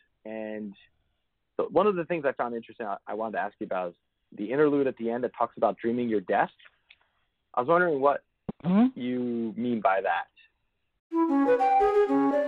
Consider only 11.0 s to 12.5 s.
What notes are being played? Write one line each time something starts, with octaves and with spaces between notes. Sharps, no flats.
E4
C#4
B4
G5
G#4
G#4
C#4
D5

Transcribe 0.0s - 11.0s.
And so one of the things I found interesting, I, I wanted to ask you about is the interlude at the end that talks about dreaming your death. I was wondering what Mm-hmm. you mean by that.